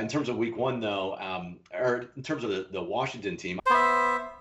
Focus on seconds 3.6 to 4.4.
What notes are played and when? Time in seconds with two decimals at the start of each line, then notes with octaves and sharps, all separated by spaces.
3.66 C5
3.70 B3
3.74 E5